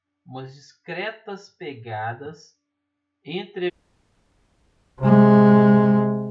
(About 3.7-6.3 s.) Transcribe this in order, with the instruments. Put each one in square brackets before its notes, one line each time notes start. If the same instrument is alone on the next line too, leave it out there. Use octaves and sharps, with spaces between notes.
[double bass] C3 G#3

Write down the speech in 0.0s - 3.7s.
umas discretas pegadas entre